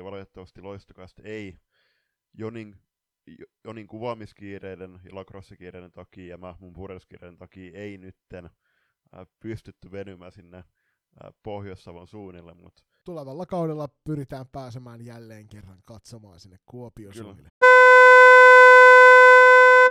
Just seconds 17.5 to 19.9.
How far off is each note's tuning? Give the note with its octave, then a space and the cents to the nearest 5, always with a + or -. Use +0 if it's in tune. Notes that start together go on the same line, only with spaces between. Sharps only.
B4 +40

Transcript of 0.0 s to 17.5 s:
Valitettavasti loistokasta ei Jonin jo, jo niin kuvaamiskiireiden ja lacrossekiireiden takia ja Mahmun purjehduskiireiden takia ei nytten äh, pystytty venymään sinne äh, Pohjois-Savon suunnille, mutta tulevalla kaudella pyritään pääsemään jälleen kerran katsomaan sinne Kuopio Kyllä,